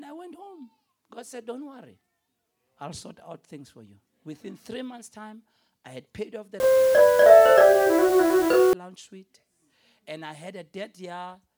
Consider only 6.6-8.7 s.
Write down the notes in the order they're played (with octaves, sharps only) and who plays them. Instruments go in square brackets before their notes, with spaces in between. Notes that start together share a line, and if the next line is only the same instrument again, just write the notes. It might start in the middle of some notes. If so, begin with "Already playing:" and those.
Already playing: [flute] C5
[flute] B4 [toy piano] D5
[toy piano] D5
[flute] A4 [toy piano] E5
[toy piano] C5
[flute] G4 [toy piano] D5
[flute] G4
E4
F#4
F#4
E4
F#4
E4
[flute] F#4 [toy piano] B4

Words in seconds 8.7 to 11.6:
lounge suite. And I had a debt year